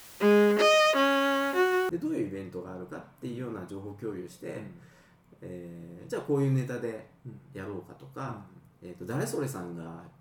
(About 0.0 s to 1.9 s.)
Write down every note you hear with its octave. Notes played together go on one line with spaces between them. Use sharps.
G#3
D#5
C#4
F#4